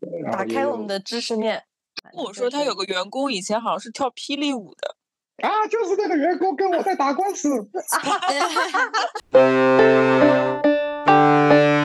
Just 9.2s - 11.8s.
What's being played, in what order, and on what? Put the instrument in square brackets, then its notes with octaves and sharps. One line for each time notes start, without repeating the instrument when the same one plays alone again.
[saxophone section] C3 [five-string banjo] C5
[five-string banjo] A4
D4
D4
[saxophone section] D3 [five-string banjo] G4
[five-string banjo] D4